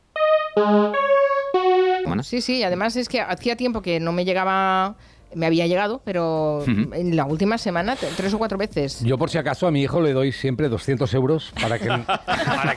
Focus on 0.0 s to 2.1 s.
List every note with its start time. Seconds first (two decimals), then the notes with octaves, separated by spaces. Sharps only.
0.16 D#5
0.57 G#3
0.94 C#5
1.54 F#4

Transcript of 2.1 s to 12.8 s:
semana. Sí, sí, además es que hacía tiempo que no me llegaba, me había llegado, pero en la última semana tres o cuatro veces. Yo por si acaso a mi hijo le doy siempre 200 euros para que, para